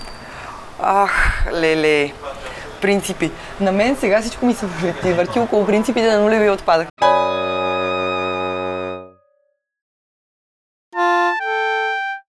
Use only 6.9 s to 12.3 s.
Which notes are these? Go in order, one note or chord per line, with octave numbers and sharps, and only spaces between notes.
F#2 C#5 D5 G#5 B5 D#6
F4 A5
A4 G5